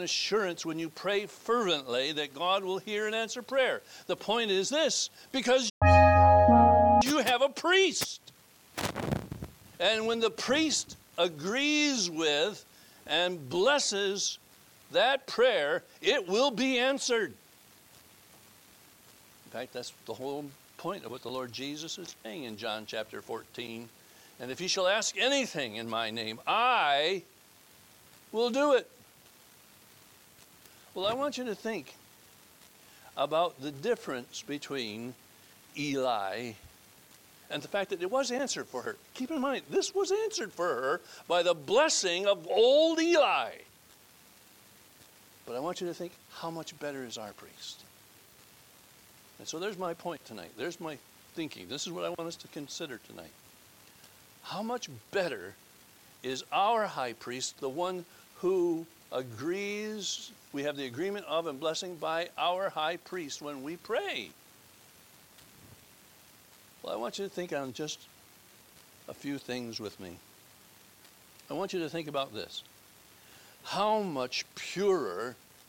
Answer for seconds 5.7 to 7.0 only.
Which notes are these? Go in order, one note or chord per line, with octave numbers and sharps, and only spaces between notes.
F2 D#5 G#5
F2
A#3